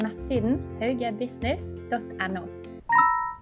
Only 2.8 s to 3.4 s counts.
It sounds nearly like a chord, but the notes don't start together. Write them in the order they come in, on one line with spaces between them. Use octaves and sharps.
A#5 A#6 B5 E6